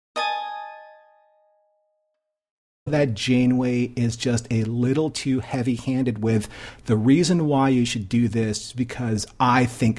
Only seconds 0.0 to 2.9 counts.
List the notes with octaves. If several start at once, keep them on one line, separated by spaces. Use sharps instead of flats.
D#5 G#5 A5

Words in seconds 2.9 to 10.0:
that Janeway is just a little too heavy handed with the reason why you should do this is because I think